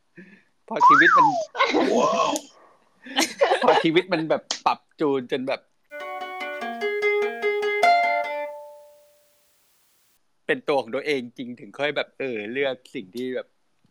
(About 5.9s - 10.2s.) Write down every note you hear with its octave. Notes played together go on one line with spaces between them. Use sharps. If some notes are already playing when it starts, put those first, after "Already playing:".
Already playing: D4
F#4
F#4
D4
A#3
G#4
G#4
A#3
G#4
G#4
D4 F5
D4
D4